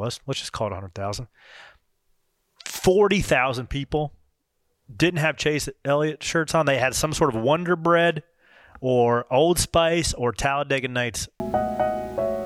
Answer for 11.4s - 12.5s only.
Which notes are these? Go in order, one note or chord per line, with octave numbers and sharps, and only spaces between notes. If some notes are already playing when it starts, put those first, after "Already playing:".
Already playing: C#2 B2 F#3 E5 G#5
D#5 F#5
D#5 F#5
C#5 E5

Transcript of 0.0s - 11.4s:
was. Let's just call it 100,000. 40,000 people didn't have Chase Elliott shirts on. They had some sort of Wonder Bread or Old Spice or Talladega Nights